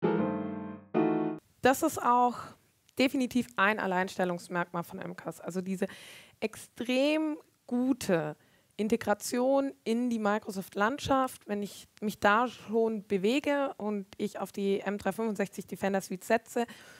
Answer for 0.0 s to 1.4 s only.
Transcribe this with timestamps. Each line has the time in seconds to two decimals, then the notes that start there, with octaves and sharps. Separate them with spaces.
0.02 E3 F3 G#3 A4 A#4
0.18 G2 D#3 A3 C5
0.94 D#3 E3 A3 D#4 F4 F#4